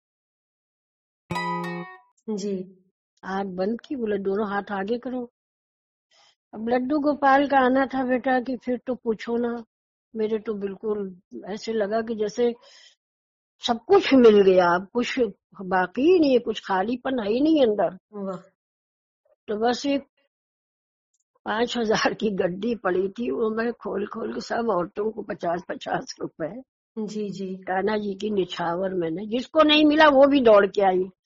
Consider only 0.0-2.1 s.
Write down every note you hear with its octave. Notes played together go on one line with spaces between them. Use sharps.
F3 G#4 D#5 B5
F#4